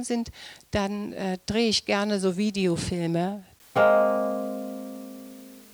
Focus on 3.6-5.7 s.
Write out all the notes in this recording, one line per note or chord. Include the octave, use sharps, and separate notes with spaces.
G#3 A#3 C4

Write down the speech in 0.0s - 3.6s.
sind, dann äh, drehe ich gerne so Videofilme,